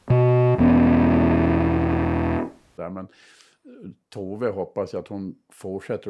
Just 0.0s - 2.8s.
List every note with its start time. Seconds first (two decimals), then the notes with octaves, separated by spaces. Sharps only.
0.10 B2
0.58 E1 E2 B3 C#4